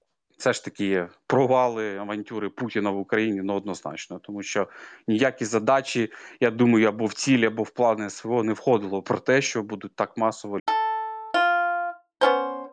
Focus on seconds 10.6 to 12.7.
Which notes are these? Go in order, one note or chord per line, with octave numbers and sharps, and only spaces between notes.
A4
F4
B3 C#4 C5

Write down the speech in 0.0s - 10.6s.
все ж таки провали авантюри Путіна в Україні ну, однозначно, тому що ніякі задачі, я думаю, або в цілі, або в плани СВО не входило про те, що будуть так масово